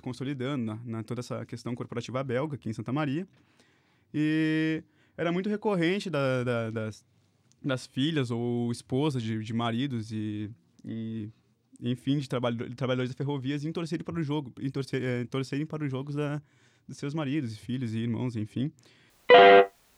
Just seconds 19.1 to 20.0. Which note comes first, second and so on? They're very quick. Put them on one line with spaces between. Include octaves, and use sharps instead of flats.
B4 F5 G4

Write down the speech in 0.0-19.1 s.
consolidando na, na, toda essa questão corporativa belga aqui em Santa Maria. E era muito recorrente da, da, das, das filhas ou esposas de, de maridos e, e, enfim, de, trabalho, de trabalhadores de ferrovias em torcerem para o jogo, em torcer, é, torcerem para os jogos da, dos seus maridos, filhos e irmãos, enfim.